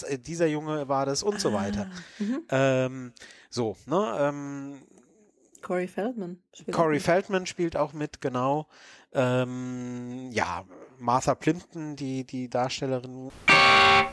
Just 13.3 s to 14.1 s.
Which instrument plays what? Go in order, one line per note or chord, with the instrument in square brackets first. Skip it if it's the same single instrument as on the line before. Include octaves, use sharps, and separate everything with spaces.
[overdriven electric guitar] G4 C#5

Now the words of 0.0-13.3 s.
äh, dieser Junge war das und ah, so weiter. Mhm. Ähm, so, ne, ähm, Corey Feldman. Spielt Corey Feldman spielt auch mit, genau. Ähm, ja, Martha Plimpton, die, die Darstellerin,